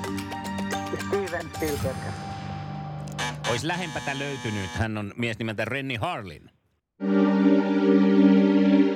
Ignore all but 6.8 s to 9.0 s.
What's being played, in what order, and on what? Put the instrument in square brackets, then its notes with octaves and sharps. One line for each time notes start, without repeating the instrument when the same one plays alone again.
[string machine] G3 C#4 D4 G4 A#4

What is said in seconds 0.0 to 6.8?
Steven Spielberg. Olisi lähempänä löytynyt. Hän on mies nimeltä Renny Harlin.